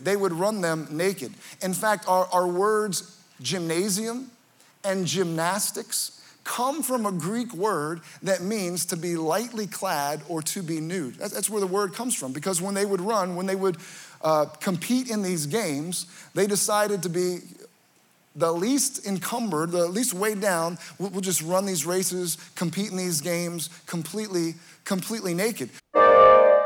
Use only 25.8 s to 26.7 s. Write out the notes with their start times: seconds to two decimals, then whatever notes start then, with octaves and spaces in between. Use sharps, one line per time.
25.95 G#3 A#3 D#4 C5 D5